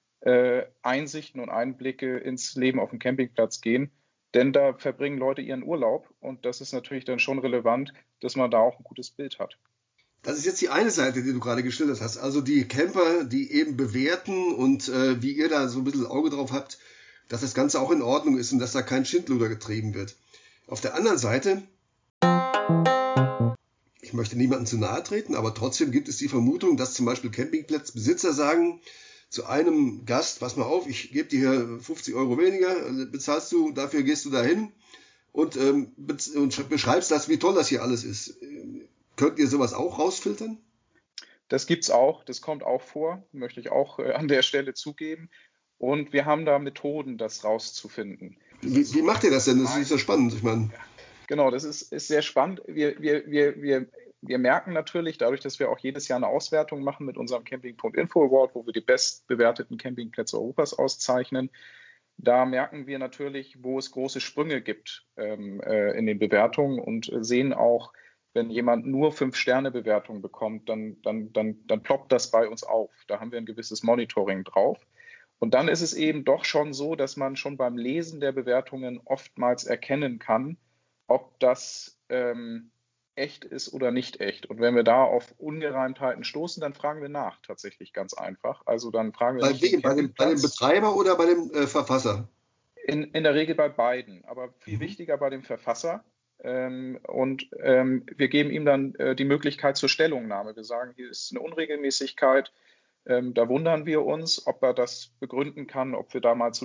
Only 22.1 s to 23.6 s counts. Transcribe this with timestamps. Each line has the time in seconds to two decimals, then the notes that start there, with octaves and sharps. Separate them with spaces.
22.22 F3 C4
22.54 G#3
22.69 E3
22.85 C4
23.16 C3 G#3
23.40 A#2